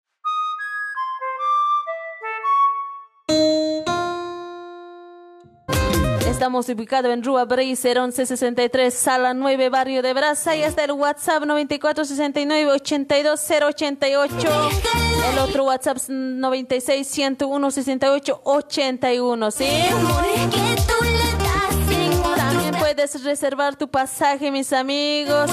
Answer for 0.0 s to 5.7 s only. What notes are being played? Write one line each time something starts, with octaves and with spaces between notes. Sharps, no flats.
D#6
G#6
C6
C5
D6
E5
A4
C#6
D#4
F4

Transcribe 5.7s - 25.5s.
Estamos ubicados en Rua Bracer 1163, Sala 9, Barrio de Brasa. Y hasta el WhatsApp 9469 82088. El otro WhatsApp 96 101 68 81, ¿sí? También puedes reservar tu pasaje, mis amigos.